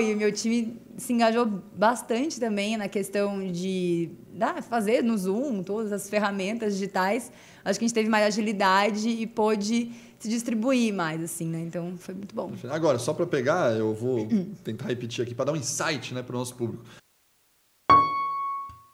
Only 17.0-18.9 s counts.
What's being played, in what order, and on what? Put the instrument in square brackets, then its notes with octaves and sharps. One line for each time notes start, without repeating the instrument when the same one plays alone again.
[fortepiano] C#6